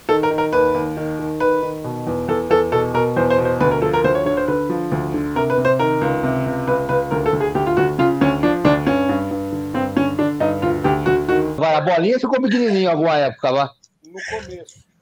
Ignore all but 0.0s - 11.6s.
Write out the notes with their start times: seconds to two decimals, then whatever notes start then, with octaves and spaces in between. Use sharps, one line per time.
0.09 D#3 A4
0.23 A#4
0.30 D#3
0.38 A#4
0.53 D#2 B4
0.74 D#2
0.97 D#3
1.19 D#3
1.40 D#3 B4
1.62 D#3
1.84 B2
2.07 E2
2.28 E2 A4
2.50 E2 A4
2.72 B2 A4
2.94 B2 A#4
3.16 E2 C5
3.30 C5
3.38 B2
3.45 C5
3.60 D2 B4
3.71 A#4
3.82 F3 A4
3.93 A#4
4.04 D2 C5
4.15 C#5
4.26 D3 C#5
4.37 C5
4.48 D3 B4
4.69 F3
4.92 D2
5.14 D3
5.35 C3 A#4
5.50 B4
5.58 C3
5.65 C5
5.79 D#3 A#4
6.01 C#2
6.23 C3
6.46 C#2
6.67 C#2 B4
6.89 C#2 B4
7.11 D2 A#4
7.26 A4
7.33 D2
7.41 G#4
7.55 D2 G4
7.66 F4
7.77 D2 F#4
7.99 C#3 F4
8.21 D2 C#4
8.43 F3 D4
8.65 D2 D4
8.87 G2 C#4
9.09 G2
9.31 G2
9.52 D3
9.74 G2 C4
9.97 D3 C#4
10.19 D3 D4
10.40 G2 D#4
10.62 D2 F4
10.84 D2 G4
11.06 D2 F#4
11.28 D#3 F#4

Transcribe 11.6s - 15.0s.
Vai. A bolinha ficou pequenininha alguma época, vai. No começo.